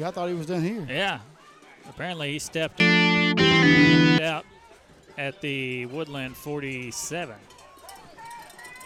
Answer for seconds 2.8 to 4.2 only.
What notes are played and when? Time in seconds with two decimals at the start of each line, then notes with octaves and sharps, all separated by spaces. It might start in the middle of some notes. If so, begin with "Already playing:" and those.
Already playing: F3 A3 D4
3.38 E3 G3 C4
3.51 E3
3.62 D3 B3
3.74 D3
3.85 E3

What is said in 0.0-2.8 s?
I thought he was done here. Yeah. Apparently, he stepped